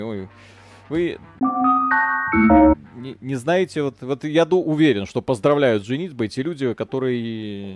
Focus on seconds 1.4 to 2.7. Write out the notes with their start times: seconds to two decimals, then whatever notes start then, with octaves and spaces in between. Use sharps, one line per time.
1.41 C4 F#5 D6
1.64 D#6
1.91 A5 C#6 F#6 G6 A#6
2.32 D#2 A3 A#3 E4 E6 C#7
2.50 C#2 D#4 C#5 F5 A#5